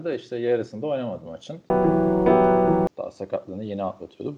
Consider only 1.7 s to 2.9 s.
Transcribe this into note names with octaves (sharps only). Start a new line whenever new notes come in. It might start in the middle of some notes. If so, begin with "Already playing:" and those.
Already playing: F#3 B3 E4 G4
E3
B3 E4 G4
E3